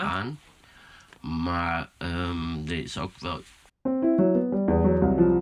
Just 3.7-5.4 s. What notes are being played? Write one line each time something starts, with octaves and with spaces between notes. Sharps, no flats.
C4
E4
F#3
B3
G3
E2
F#3
C2
F3